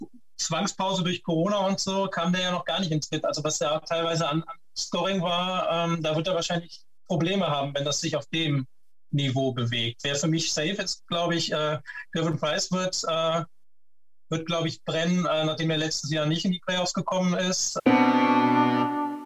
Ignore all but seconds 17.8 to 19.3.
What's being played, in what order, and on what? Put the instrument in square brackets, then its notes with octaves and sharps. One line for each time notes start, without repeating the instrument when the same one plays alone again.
[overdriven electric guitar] B2 [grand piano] B3 [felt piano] C4 [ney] D4